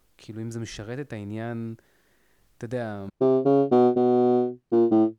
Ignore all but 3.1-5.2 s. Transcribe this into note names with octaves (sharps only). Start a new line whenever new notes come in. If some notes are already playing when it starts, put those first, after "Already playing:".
C3
C#3
B2
B2
A#2
A2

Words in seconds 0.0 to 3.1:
כאילו, אם זה משרת את העניין, אתה יודע...